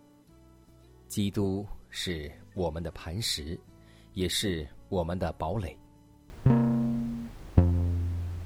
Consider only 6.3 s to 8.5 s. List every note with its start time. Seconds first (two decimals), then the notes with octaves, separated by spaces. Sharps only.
6.46 C3 A#3
7.57 F2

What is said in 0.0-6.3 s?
基督是我们的磐石，也是我们的堡垒。